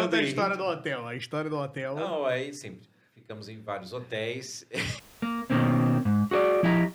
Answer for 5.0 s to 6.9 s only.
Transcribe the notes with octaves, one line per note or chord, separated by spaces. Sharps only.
A#3
B2 D#3 F3 A#3 C4 C#4
G#2
F#4 G#4 B4 D5
F3 E4 G4 D#5 G#5 A#5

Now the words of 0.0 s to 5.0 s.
Conta a história do hotel. A história do hotel. Não, aí sempre ficamos em vários hotéis.